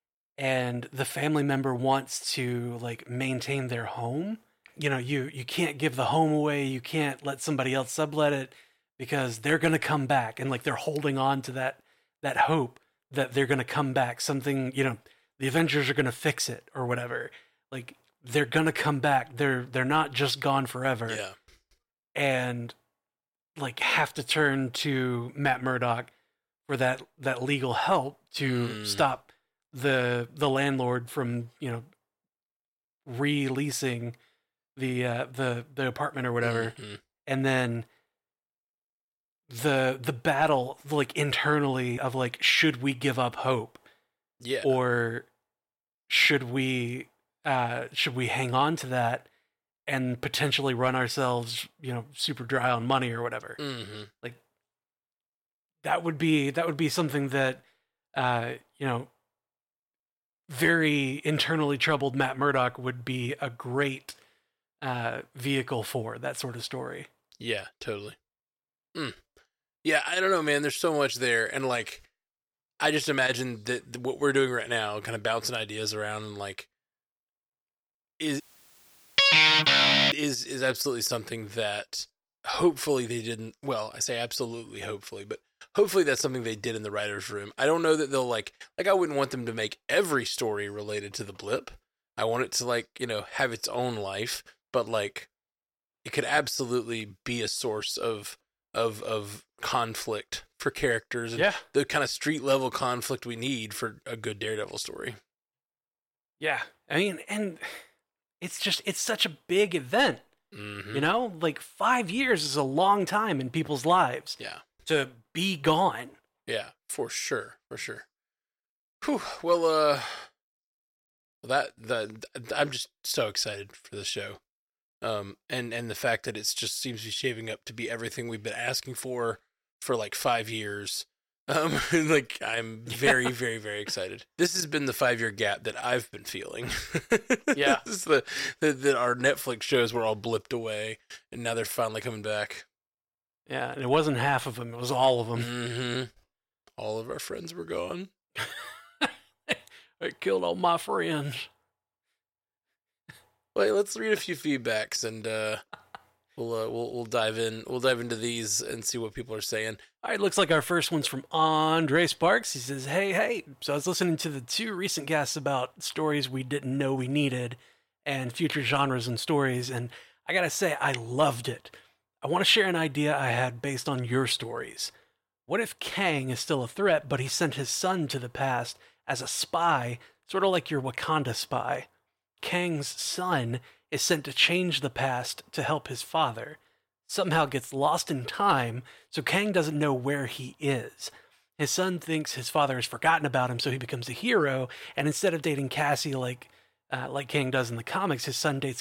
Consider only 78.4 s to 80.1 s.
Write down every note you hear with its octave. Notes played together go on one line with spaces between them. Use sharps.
C#5
D#3
C#2